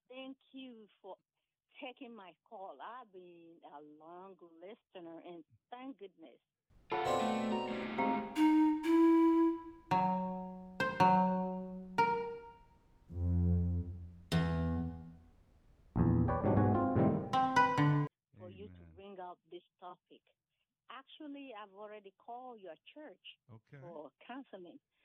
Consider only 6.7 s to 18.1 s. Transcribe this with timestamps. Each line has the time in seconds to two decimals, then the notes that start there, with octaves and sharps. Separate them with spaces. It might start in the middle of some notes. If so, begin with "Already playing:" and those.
6.92 F4 A4 C#5 F5 F#5 B5
7.05 B2 C4 D4
7.21 A3
7.52 F#4 A#5
7.69 A2 G3
7.98 G#3 C4 G4 F5 A#5
8.36 D#4
8.84 E4
9.91 F#3
10.80 C5
11.00 F#3
11.98 A#4
13.10 F2
14.32 E2
15.96 A#1 E2
16.28 B4 C#5 D5 G5
16.44 G#2 B2 F#3 G3 D4
16.57 G#2 B2 F#4 G#5
16.74 C4 F4
16.96 A2 C3 D#3 G3 C4
17.33 C4
17.56 B4
17.78 D3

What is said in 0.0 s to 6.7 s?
Thank you for taking my call. I've been a long listener, and thank goodness